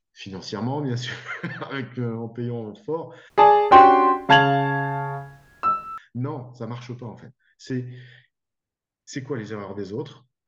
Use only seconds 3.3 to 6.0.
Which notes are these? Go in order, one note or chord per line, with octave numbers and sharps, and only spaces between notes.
G#4 D5 A5
C#4 D4 F#4 G4 G5 C6
C#3 F5 A5 G#6 F7 F#7
E6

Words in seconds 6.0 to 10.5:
non, ça marche pas en fait. C'est quoi les erreurs des autres?